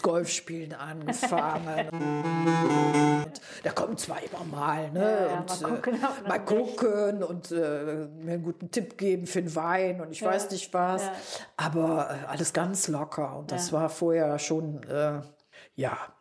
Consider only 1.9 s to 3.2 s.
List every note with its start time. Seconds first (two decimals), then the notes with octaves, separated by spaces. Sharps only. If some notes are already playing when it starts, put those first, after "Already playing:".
1.92 E3
2.00 D3
2.23 E3
2.46 E3
2.65 C3
2.69 D3
2.93 D3